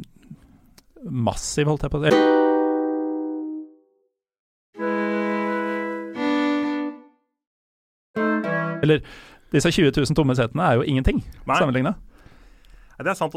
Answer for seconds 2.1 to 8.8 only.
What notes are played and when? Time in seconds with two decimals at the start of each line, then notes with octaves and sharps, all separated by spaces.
2.11 D#4 F#4 G4 B4
4.79 G#3 E4 B4
6.16 B3 D4
8.16 A3 D#4 A4 C5
8.44 E3 G3 C#4 E4